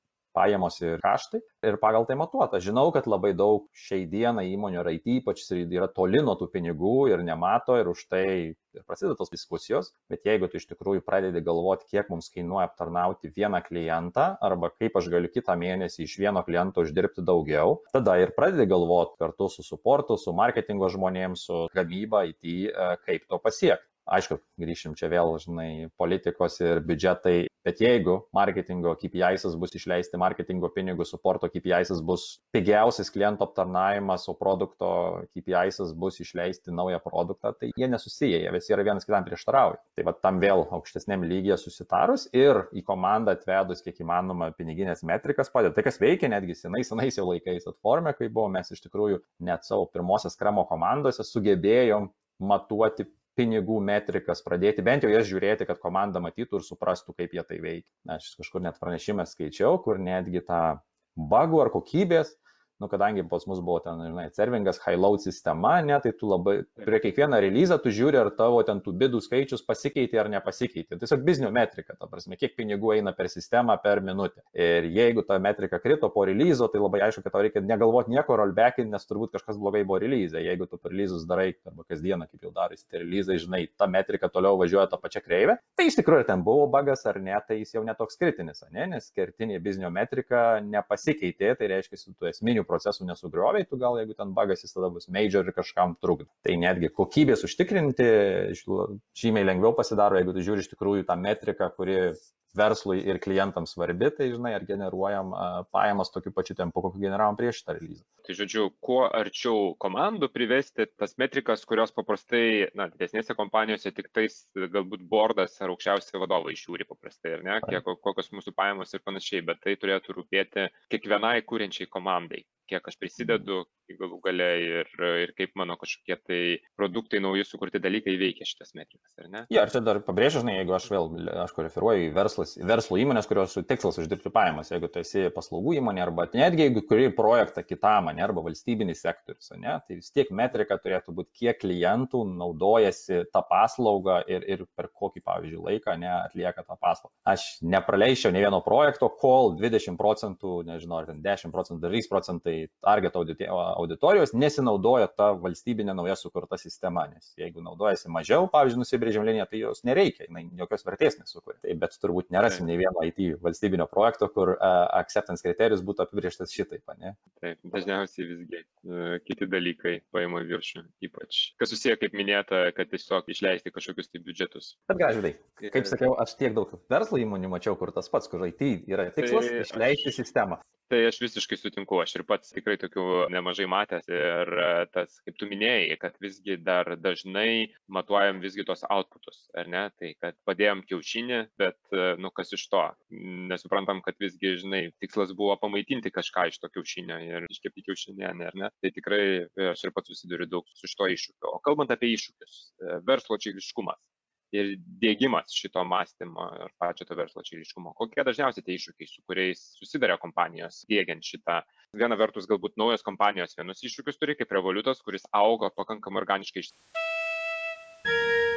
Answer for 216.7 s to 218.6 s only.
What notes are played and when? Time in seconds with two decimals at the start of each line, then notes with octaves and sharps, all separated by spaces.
216.95 E5
218.05 A#4 G#6